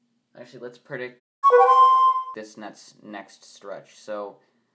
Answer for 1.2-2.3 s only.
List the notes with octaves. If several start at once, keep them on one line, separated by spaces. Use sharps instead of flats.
C#6
B4
G5
C6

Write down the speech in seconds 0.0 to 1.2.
actually let's predict